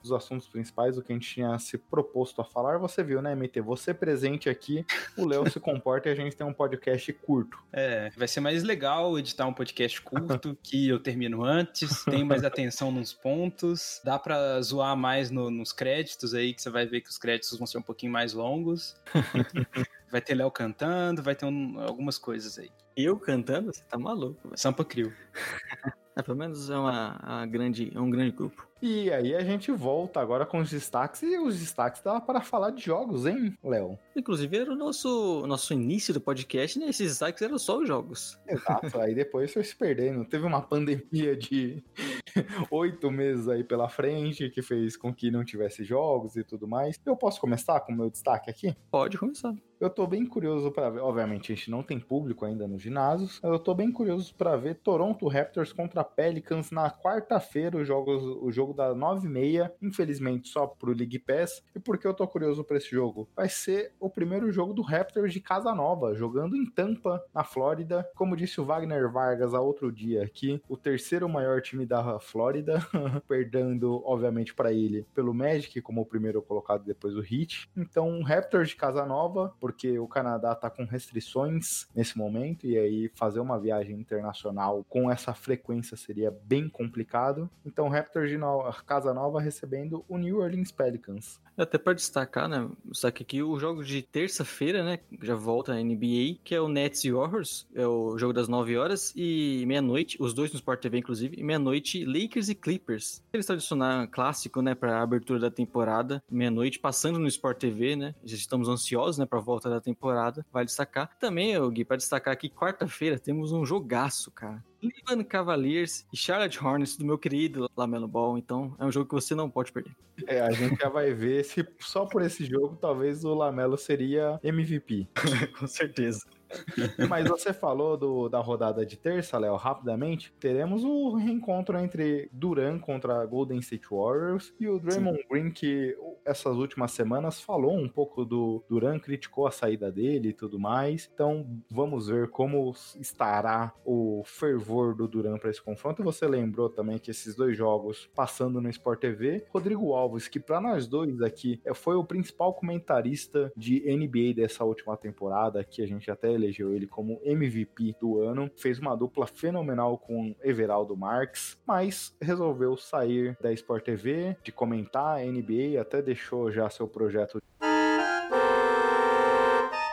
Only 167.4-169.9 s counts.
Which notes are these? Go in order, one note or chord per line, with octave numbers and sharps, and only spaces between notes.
D#4 A4 G#5 B5 F6
F4 G5 G#5 F6
B3 C4 G4 A4 A#4 C5
D#5 A5 A#5